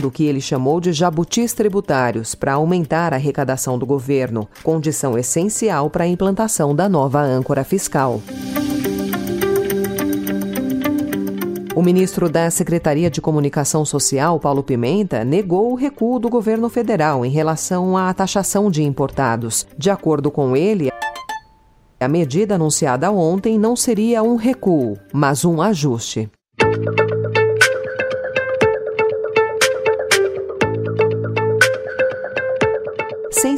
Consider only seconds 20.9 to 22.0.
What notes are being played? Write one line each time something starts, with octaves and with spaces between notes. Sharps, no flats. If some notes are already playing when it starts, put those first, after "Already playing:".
Already playing: F4 D5
A5
C6
A5